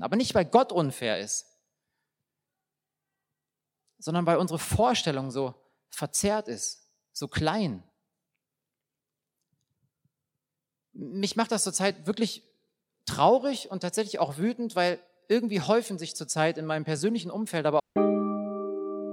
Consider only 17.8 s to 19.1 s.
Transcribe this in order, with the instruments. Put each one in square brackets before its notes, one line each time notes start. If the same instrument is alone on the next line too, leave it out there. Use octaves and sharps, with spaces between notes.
[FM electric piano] G#3 D#4 G4 D#5 D6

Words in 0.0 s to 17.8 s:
Aber nicht, weil Gott unfair ist, sondern weil unsere Vorstellung so verzerrt ist, so klein. Mich macht das zurzeit wirklich traurig und tatsächlich auch wütend, weil irgendwie häufen sich zurzeit in meinem persönlichen Umfeld, aber